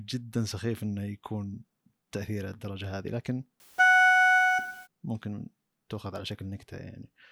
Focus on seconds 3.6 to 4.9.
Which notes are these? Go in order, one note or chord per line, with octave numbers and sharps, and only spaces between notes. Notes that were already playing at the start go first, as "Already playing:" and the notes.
F#5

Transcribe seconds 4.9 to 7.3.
ممكن تؤخذ على شكل نكتة يعني